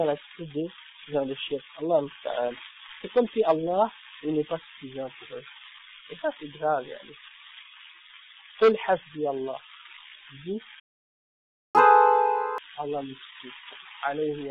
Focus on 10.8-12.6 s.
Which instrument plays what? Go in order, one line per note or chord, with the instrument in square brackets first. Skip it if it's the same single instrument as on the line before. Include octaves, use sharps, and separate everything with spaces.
[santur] G#4 A4 B4 C5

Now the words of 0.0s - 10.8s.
l'attitude des gens de shirk. Allah C'est comme si Allah, il n'est pas suffisant pour eux. Et ça c'est grave, yani. قل حسبي الله دي